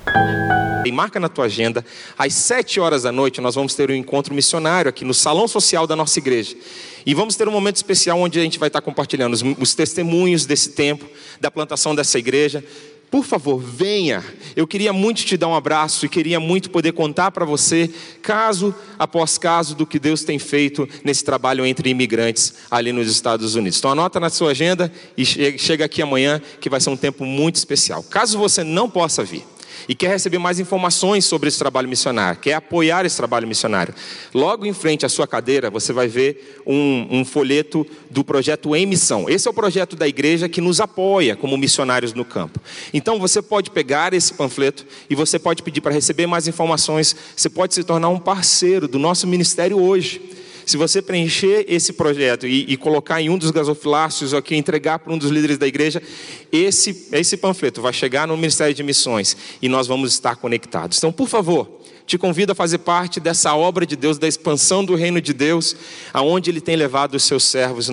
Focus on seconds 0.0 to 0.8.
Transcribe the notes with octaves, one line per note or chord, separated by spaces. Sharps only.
G#6
A2 E3 G#3 G5 G6
F#5 F#6